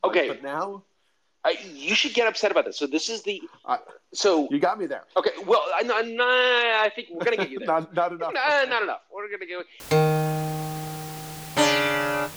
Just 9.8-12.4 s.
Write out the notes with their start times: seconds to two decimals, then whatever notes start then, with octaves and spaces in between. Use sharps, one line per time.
9.91 D#3
11.57 C#3 D4